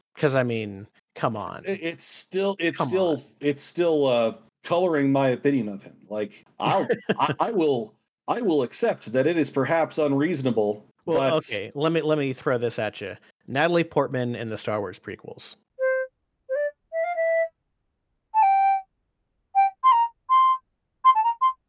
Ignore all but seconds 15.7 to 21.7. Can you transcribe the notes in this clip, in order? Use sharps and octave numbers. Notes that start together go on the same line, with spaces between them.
C5
C5
D5
E5
F5
E5
A5
G5
G5
C6
A#5
C6
C6
A5
A#5
C6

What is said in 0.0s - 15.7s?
Because I mean, come on. It- It's still, it's Come still, it's still uh, coloring my opinion of him. Like I'll, I, I will, I will accept that it is perhaps unreasonable. Well, but okay, let me let me throw this at you. Natalie Portman in the Star Wars prequels.